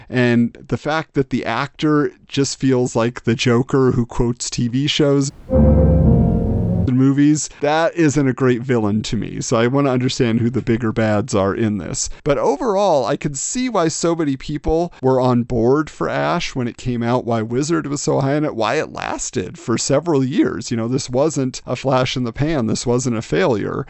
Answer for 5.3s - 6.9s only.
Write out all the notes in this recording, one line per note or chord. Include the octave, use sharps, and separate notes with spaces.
D2 G2 E3 G3 A#3 C4
F1 C2 A#2 G#3 A#3
F2 A2 F#3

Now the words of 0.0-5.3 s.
And the fact that the actor just feels like the Joker who quotes TV shows